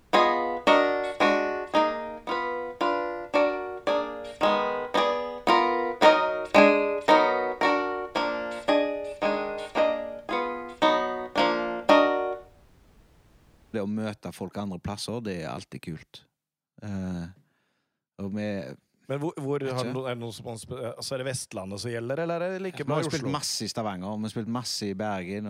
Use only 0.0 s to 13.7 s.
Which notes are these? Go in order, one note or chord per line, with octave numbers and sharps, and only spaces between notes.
B3 F4 G#4 D#5
D4 F#4 A#4 D#5
G#3 D4 F#4
A#3 D#4 G#4
B3 F4 B4
D4 F4 B4
D4 F#4 A#4 D5
A#3 D4 G#4 D5
D#3 G#3 B3
B3 D#4 G#4 D5
B3 F4 A#4
F#3 B3 D#4 A#4 D#5
G#3 D4 G#4
F#3 B3 D#4 A#4
D4 F#4 A#4
F3 A#3 D4
D4 G#4 D#5
D#3 G#3 D4 G#4
A#3 D4 G#4 B4 D#5
B3 F4 G#4
F#3 B3 D#4
F3 A#3 D4
D4 F#4 A#4 D#5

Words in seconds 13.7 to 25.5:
det å møte folk andre plasser, det er alltid kult. Uh, og vi Men hvor, hvor har noen, er det noe som altså Er det Vestlandet som gjelder, eller er det like Vi har spilt masse i Stavanger, vi har spilt masse i Bergen,